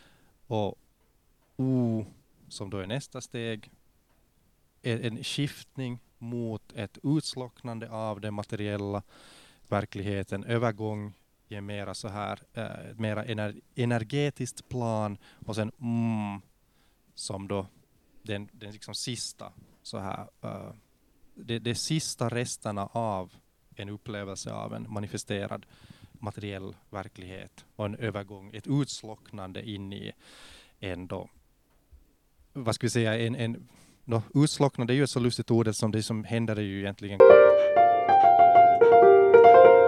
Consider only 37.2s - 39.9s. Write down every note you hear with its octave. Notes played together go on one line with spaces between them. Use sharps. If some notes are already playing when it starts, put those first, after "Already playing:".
Already playing: G4 A#4 C5
D5
F5
G5
F5
F5
F5
A#4
F5
G4
A#4
F5
C5
A#4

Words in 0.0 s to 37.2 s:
och O som då är nästa steg, är en skiftning mot ett utslocknande av den materiella verkligheten, övergång i en mera så här, eh, mera ener energetiskt plan och sen mm, som då den, den liksom sista så här, eh, det, det sista resterna av en upplevelse av en manifesterad materiell verklighet och en övergång, ett utslocknande in i en då, vad ska vi säga, en, en no, utslocknande är ju ett så lustigt ord som det som händer är ju egentligen